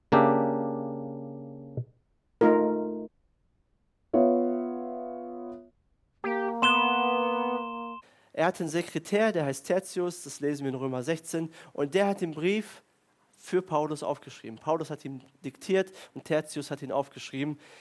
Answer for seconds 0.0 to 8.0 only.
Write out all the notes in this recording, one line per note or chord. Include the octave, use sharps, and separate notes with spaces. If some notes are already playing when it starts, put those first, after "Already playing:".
C#3 A#3 D4 G4 E5
A3 D#4 F4 A#4
B3 F4 C#5 E5
A#3 G4
B3 C6 E7 G7